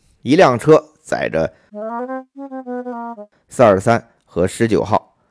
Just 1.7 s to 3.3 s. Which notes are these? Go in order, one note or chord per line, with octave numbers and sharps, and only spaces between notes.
G#3
A3
A#3
B3
C4
C#4
C4
B3
B3
A#3
G#3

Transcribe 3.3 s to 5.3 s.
四二三和十九号